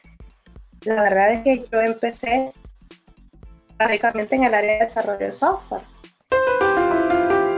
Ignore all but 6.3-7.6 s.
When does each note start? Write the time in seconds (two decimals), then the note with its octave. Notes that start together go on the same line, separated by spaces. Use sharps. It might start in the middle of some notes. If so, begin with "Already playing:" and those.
6.32 C5
6.47 B4
6.61 G4
6.77 F4
6.91 E4
7.10 F4
7.30 G4